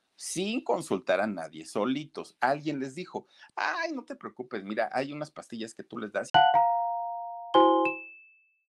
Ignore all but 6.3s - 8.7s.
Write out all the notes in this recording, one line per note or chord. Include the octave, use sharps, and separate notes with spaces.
F5 F#5 A5 F#6 F#7
F5 A#5
E4 F#4 C5 G#5 C6 G7
E7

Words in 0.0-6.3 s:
sin consultar a nadie, solitos. Alguien les dijo, ay, no te preocupes, mira, hay unas pastillas que tú les das